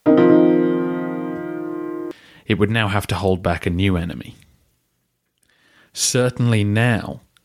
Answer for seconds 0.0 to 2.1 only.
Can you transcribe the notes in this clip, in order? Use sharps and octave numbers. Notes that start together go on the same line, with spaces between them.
D#3 C4 D#4 A#4 D#5
F3
D#3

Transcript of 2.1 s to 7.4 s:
It would now have to hold back a new enemy. Certainly now,